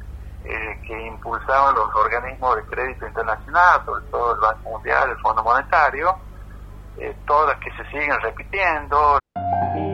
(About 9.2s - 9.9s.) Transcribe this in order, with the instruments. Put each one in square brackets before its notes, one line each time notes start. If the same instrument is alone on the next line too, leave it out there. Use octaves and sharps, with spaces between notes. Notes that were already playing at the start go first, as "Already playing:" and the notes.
[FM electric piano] F#2 [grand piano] F5
[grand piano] G5
G#5
[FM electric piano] D#3 G3